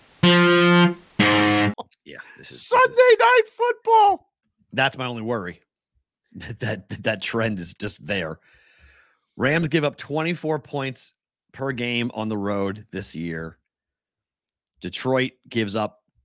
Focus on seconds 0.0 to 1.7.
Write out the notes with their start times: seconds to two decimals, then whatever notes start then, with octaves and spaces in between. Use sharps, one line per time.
0.24 F3
1.20 G#2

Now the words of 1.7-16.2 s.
Yeah, this is, this is- Sunday night football. that's my only worry. That, that that trend is just there. Rams give up 24 points per game on the road this year. Detroit gives up